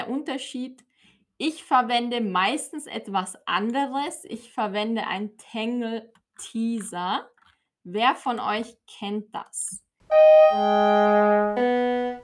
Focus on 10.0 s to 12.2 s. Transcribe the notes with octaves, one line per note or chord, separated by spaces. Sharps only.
D#5 G5
G#3
B3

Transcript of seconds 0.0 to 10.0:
der Unterschied ich verwende meistens etwas anderes. Ich verwende ein Tangle Teaser. Wer von euch kennt das?